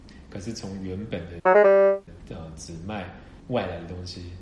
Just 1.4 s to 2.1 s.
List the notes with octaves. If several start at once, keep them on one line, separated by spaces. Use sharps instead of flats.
F#3
G#3
G3